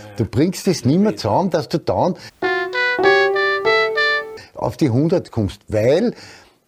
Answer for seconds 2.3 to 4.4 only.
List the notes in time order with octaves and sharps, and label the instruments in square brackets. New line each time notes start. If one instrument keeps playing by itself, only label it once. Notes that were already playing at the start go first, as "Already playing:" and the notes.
[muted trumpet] F4 [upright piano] F#4
[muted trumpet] B4
[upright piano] F#4
[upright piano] G4 [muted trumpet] C#5
[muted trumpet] D5
[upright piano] A4 [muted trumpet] E5
[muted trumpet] D5